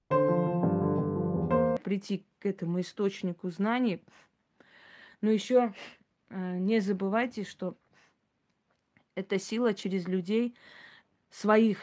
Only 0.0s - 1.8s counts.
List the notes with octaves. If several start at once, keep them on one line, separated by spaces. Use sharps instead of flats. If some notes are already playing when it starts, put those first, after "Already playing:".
D3 C5
F3
F3
G2
D3
G2
F3
E2
A#3 C5